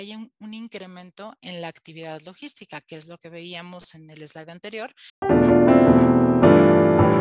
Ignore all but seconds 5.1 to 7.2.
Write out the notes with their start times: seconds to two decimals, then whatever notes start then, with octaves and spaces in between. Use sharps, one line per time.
5.22 G4
5.29 E2 B2 A3 D4 F4
5.49 D4 F4
5.67 C4 E4
5.86 E2 B2 A3
6.42 G2 E3 A3 D4 F4
6.99 A2 E3 G3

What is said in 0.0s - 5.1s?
haya un, un, incremento en la actividad logística, que es lo que veíamos en el slide anterior,